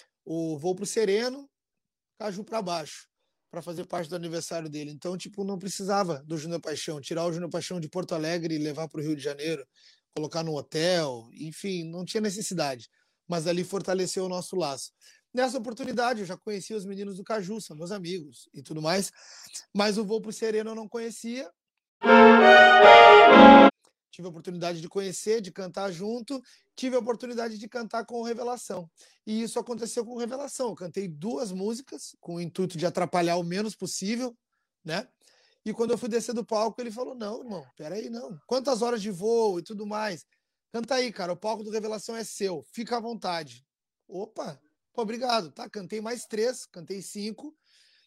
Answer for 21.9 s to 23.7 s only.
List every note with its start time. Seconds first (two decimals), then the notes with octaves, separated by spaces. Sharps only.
22.04 A#3 A4 A#4 C5
22.41 G4 D#5 F#5
22.80 G#4 A#4 D5 D#5 F5
23.26 G#3 A#3 C#4 E4 G4 C5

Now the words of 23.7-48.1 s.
Tive a oportunidade de conhecer, de cantar junto, tive a oportunidade de cantar com Revelação. E isso aconteceu com Revelação. Eu cantei duas músicas com o intuito de atrapalhar o menos possível, né? E quando eu fui descer do palco, ele falou: Não, irmão, peraí, não. Quantas horas de voo e tudo mais? Canta aí, cara, o palco do Revelação é seu, fica à vontade. Opa, pô, obrigado, tá? Cantei mais três, cantei cinco.